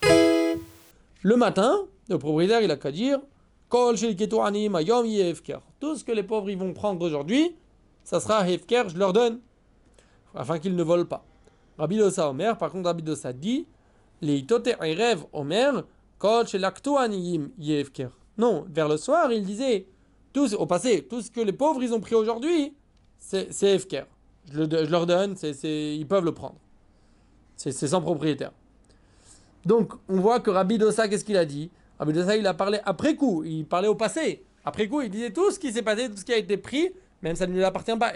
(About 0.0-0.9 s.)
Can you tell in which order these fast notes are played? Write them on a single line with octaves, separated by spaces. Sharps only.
G#4 B4 E4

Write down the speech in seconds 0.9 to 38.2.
le matin, le propriétaire, il a qu'à dire, Tout ce que les pauvres ils vont prendre aujourd'hui, ça sera Hefker, je leur donne, afin qu'ils ne volent pas. Rabbi Dosa Omer, par contre, Rabbi Dosa dit, les rêve Omer, Kol. Non, vers le soir, il disait, au passé, tout ce que les pauvres ils ont pris aujourd'hui, c'est FKR. Je, je, leur donne, ils peuvent le prendre. C'est sans propriétaire. Donc, on voit que Rabbi Dossa, qu'est-ce qu'il a dit? Rabbi Dossa, il a parlé après coup, il parlait au passé. Après coup, il disait tout ce qui s'est passé, tout ce qui a été pris, même ça ne lui appartient pas.